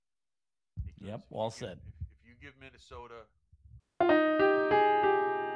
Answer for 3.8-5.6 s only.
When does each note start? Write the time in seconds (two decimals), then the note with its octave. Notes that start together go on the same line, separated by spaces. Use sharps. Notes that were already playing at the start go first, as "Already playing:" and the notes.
4.00 F4
4.09 D#4
4.39 G4
4.71 G#4
5.03 G4